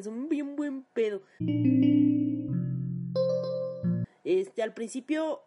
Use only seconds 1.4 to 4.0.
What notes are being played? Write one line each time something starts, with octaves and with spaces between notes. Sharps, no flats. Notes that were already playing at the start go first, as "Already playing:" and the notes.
Already playing: A#2 F3 D#4
D4
C4
D4
C3 F3
C5
D5
C5
A#2 F3